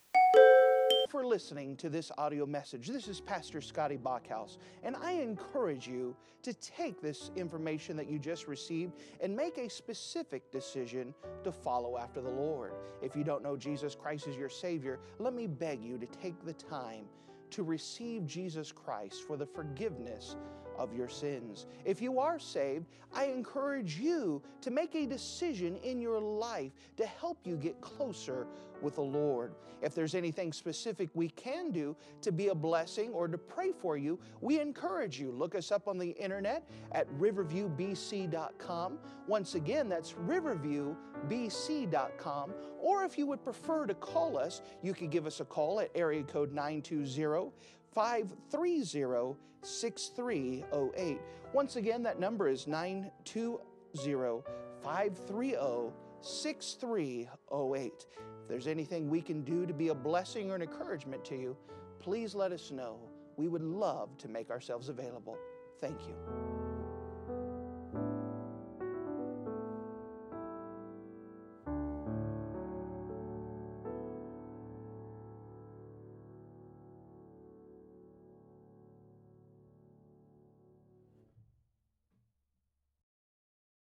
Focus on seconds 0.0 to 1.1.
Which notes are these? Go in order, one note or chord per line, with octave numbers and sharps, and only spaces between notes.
F#5
A4 C5
G7